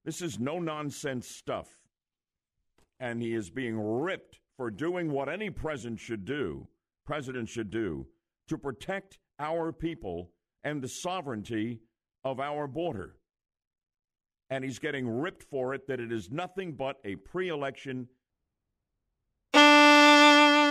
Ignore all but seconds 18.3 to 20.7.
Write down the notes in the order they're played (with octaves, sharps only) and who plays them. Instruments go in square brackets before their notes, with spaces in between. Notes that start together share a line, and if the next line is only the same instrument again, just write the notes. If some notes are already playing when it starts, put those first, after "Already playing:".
[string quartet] D4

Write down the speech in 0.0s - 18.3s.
This is no nonsense stuff. And he is being ripped for doing what any president should do, president should do, to protect our people and the sovereignty of our border. And he's getting ripped for it that it is nothing but a pre election